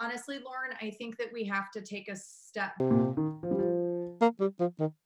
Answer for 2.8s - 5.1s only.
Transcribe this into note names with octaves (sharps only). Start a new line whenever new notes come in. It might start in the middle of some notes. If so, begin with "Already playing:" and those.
Already playing: C3
A#2
D#3
F3
G3
F3
A#3
G3
F3
D#3